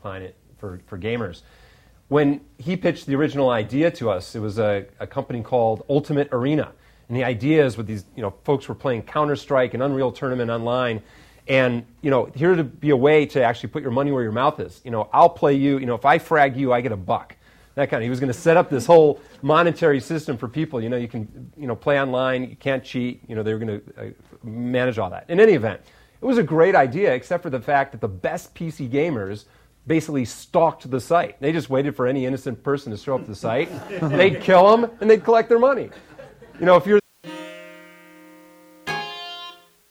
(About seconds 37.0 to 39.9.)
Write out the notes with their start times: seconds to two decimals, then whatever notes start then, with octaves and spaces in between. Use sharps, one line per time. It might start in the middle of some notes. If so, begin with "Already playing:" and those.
37.24 F3 D#4
38.87 F4 G#4 C#5 G#5